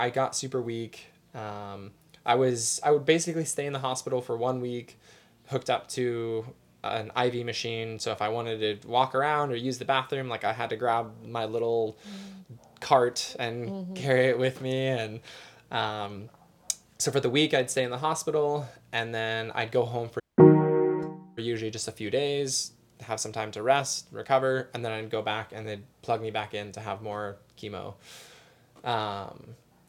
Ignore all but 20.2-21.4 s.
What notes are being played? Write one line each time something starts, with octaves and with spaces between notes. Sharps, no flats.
D#3 F#3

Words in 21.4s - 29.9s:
usually just a few days, have some time to rest, recover, and then I'd go back and they'd plug me back in to have more chemo. Um,